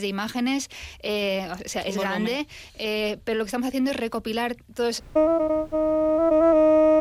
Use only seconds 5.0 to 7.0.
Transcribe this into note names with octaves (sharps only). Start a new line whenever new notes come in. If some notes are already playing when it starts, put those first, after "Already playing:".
D#4
E4
D#4
D#4
D#4
E4
D#4
E4
D#4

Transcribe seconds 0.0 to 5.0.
de imágenes, eh, o sea, es grande, eh, pero lo que estamos haciendo es recopilar todos